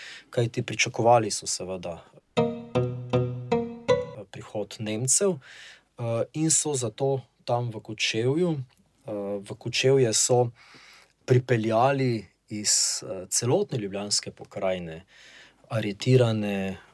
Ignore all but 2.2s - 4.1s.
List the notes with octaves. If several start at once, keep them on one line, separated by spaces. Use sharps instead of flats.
A#3 D#5
B2
B2
A#3
C#4 B4